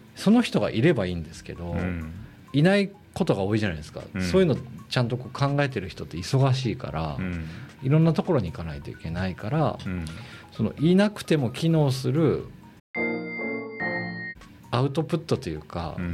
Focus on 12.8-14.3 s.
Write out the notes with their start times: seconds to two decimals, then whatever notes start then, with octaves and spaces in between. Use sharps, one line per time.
12.95 A#2 F3 A#3 D#4 C7
13.37 A#2 A3 C#4
13.80 A#1 A2 F3 A#6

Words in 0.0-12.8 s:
その人がいればいいんですけどうんいないことが多いじゃないですか。うん。そういうのちゃんとこう考えてる人って忙しいからうん。いろんなところに行かないといけないからうん。そのいなくても機能する